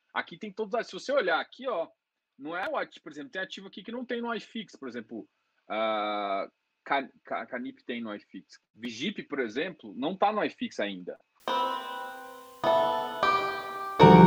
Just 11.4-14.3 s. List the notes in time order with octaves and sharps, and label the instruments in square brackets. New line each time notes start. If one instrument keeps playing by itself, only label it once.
[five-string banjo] C4 B4
[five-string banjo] B3 A4 [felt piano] E5
[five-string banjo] G4 [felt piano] D6
[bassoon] D2 [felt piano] F3 G3 [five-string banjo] F#4 A#4 F#5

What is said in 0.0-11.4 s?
Aqui tem todos. Se você olhar aqui, ó, não é o ativo, por exemplo, tem ativo aqui que não tem no iFix, por exemplo. Uh, Canip tem no iFix. Vigip, por exemplo, não está no iFix ainda.